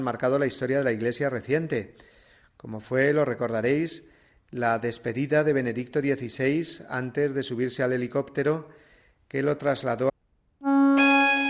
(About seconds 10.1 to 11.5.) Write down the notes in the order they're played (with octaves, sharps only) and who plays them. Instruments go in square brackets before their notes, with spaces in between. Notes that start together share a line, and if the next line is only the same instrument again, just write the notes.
[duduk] C#4
[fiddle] G#5